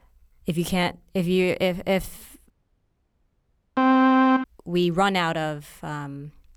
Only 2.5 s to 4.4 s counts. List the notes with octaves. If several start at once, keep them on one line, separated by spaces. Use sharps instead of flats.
C4